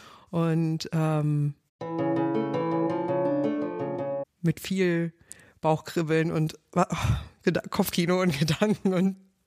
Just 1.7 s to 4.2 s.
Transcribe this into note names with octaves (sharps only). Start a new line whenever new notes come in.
E3
C#3
C#3
A3
E3
C#3
F3
C#3
D4
A3
F3
C#3
C#3